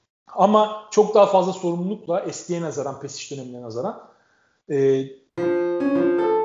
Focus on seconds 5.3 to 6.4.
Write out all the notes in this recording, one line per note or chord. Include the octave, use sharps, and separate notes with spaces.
F3
C#4
F3
A4